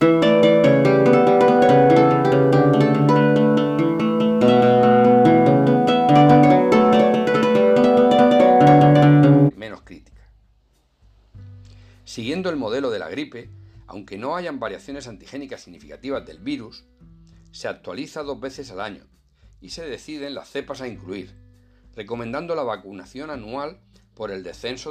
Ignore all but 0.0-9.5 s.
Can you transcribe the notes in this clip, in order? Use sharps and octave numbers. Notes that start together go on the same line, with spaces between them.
E3 E5
A3 D5
E3 D5
C#3 C#5
G3 G4
B3
A4
G3
B4
B3
C#5
C#3 B4
E3
A4
C#3
G4
C#3
D3 G4
A3
A4
D3
B4
A3
A3
A3
E3
A3
A3
B2
E5
B2
A3
B3
E3
C#3
B3
B3 E5
D3
D5
B3
C#5
F#3
A3 A4
A3 D5
C#5
A3
B4
A3 A4
B4
G3
B3
E5
B3
D5
B3
D5
F#3 C#5
D3
C#5
D3
D5
D3
C#3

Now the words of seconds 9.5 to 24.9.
menos crítica. Siguiendo el modelo de la gripe, aunque no hayan variaciones antigénicas significativas del virus, se actualiza dos veces al año y se deciden las cepas a incluir, recomendando la vacunación anual por el descenso